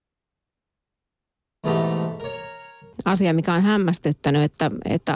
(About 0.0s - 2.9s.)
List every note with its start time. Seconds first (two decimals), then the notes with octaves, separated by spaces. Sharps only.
1.64 G#2 B2 E3 A3 D#4 G4
2.20 A#4 C#5